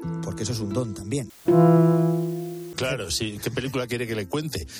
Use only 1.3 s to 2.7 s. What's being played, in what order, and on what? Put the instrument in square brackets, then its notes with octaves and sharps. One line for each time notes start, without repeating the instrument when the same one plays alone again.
[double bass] E3 [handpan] F4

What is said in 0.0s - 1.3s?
Porque eso es un don también.